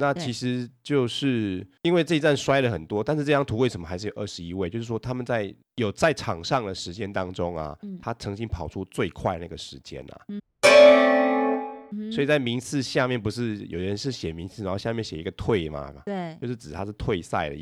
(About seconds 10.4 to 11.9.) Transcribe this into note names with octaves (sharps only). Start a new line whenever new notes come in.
A3 C4 C#4 D5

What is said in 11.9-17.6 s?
所以在名次下面不是有人是写名次，然后下面写一个退嘛？对。就是指他是退赛的。